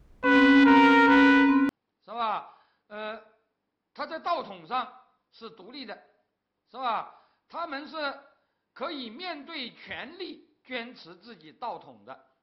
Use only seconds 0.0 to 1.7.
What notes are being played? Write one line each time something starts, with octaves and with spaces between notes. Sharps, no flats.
C#4 B4
C4
C#4
C4 A#4
C#4 B4
C4